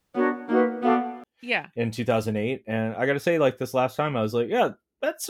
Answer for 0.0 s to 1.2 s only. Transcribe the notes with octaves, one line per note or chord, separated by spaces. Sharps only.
B3 D4 F#4 A#4 C#5
A#3 D#4 F#4 B4
B3 F#4 A4 D5 F5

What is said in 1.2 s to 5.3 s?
Yeah. in 2008 and i gotta say like this last time i was like yeah that's